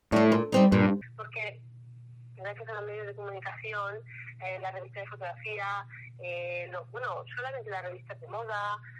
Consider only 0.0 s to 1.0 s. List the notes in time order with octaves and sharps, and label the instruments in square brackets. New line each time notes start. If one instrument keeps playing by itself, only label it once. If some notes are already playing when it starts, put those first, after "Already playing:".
[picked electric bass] A2 [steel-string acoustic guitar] A3 D4
[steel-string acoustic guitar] A#2
G3 C4 D#4
[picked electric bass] G2 [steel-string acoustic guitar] A#2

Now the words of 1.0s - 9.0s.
Porque gracias a los medios de comunicación, eh, la revista de fotografía, eh, bueno, solamente la revista de moda,